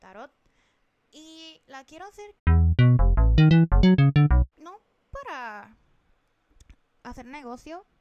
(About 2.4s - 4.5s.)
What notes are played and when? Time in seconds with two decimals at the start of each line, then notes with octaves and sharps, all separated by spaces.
2.47 E2
2.79 B2
2.99 F1
3.17 A1
3.38 D#3
3.51 E3
3.72 F#1
3.83 F#3
3.98 C#3
4.16 D3
4.31 B1